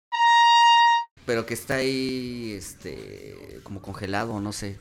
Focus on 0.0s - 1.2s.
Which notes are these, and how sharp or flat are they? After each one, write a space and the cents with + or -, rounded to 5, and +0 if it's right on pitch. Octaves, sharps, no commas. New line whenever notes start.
A#5 +10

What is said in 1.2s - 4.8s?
Pero que está ahí. Este. Como congelado, no sé.